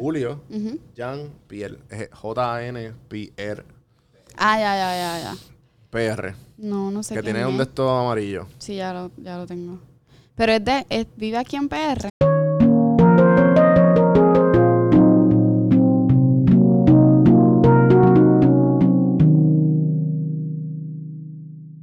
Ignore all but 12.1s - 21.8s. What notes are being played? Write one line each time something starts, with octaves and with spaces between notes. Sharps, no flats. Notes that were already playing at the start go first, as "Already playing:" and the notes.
D#3 C#5
A#3 C#4
F3 A#4
C5
C4 C#5
D#5
F3 C#5
A#4
C4 G#4
C5
A#2 F4
F#3 C4 D#4
A#2
F#3 C4
C3
F#3 A#3
C3 D#4
F#3 A#3 F4
C3 A#4
F#4
F#3 C4
D#4
C3 C#4
F#3 C4
D#3